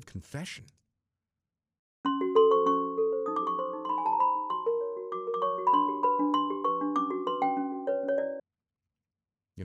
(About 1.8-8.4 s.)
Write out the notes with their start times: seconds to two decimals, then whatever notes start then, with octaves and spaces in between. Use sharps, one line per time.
2.05 C#4 C6
2.21 F#4
2.35 A4 C6
2.51 C5 C#6
2.66 C#4 C#6
2.81 F#4
2.98 A4
3.12 C5
3.26 D#4 D#6
3.36 D6
3.42 G4 C#6
3.59 C5 C6
3.73 D#4
3.85 C6
3.89 D#4 B5
3.98 G#5
4.05 G4 A5
4.13 A#5
4.19 C5 B5
4.35 D#4
4.50 F#4 C6
4.66 A#4
4.81 C#5
4.97 F#4
5.12 F#4 D6
5.27 A#4
5.34 D6
5.42 C#5 C#6
5.58 F#4
5.67 B5
5.73 D4 C6
5.88 G4
6.03 B4 B5
6.19 D4
6.34 D4 C6
6.50 G4
6.64 B4 C#6
6.81 D4
6.96 C#4 D6
7.10 F#4
7.27 B4 C6
7.42 C#4 G5
7.57 C#4
7.72 F#4
7.87 B4 C#5
8.03 C#4
8.08 C#5
8.18 E4 D5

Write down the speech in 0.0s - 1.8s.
confession.